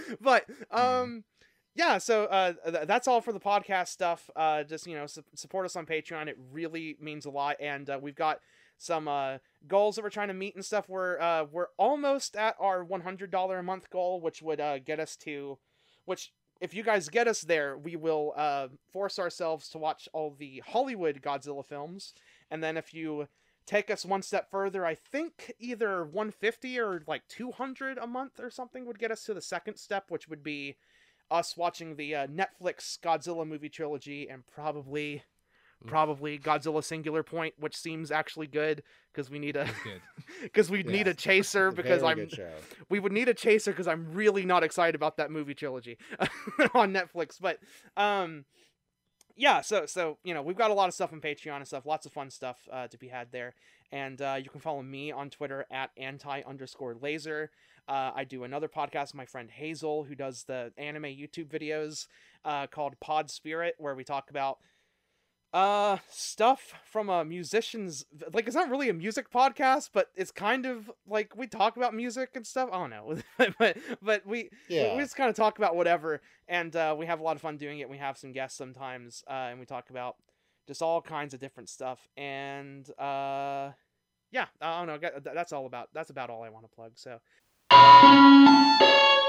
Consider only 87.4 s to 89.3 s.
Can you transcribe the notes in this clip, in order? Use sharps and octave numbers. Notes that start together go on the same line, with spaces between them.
C#5 B5
C#4
A5
C#5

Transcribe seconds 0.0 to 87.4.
but um, yeah. So uh, th- that's all for the podcast stuff. Uh, just you know, su- support us on Patreon. It really means a lot, and uh, we've got some uh, goals that we're trying to meet and stuff. We're uh, we're almost at our one hundred dollar a month goal, which would uh, get us to, which if you guys get us there, we will uh, force ourselves to watch all the Hollywood Godzilla films, and then if you take us one step further, I think either 150 or like 200 a month or something would get us to the second step, which would be us watching the uh, Netflix Godzilla movie trilogy and probably probably Godzilla Singular Point, which seems actually good because we need a because we need a chaser because I'm we would need a chaser because I'm really not excited about that movie trilogy on Netflix. But um, yeah, so so you know we've got a lot of stuff on Patreon and stuff, lots of fun stuff uh, to be had there. And uh, you can follow me on Twitter at anti underscore laser. Uh, I do another podcast with my friend Hazel who does the anime YouTube videos uh, called Pod Spirit, where we talk about uh stuff from a musician's like it's not really a music podcast but it's kind of like we talk about music and stuff. I don't know. But but we Yeah. we just kind of talk about whatever and uh we have a lot of fun doing it. We have some guests sometimes uh and we talk about just all kinds of different stuff. And uh yeah i don't know. That's all about that's about all i want to plug so.